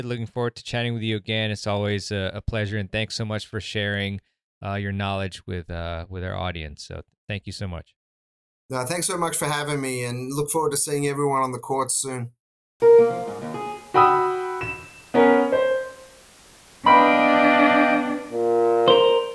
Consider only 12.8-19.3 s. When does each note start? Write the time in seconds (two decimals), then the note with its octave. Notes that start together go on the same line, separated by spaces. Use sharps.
12.82 A#4
12.98 A#3
13.10 F3
13.27 G#2
13.42 D#2
13.54 G#4
13.94 F#4 G5 B5 D#6 E6
14.61 E7
15.14 B3 C#4 A#4
15.52 C5
16.86 B3 D4 D#5 F5 G5 B5
18.32 A#2
18.88 A#4 C5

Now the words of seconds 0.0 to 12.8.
Looking forward to chatting with you again. It's always a, a pleasure, and thanks so much for sharing uh, your knowledge with uh, with our audience. So, thank you so much. No, thanks so much for having me, and look forward to seeing everyone on the courts soon.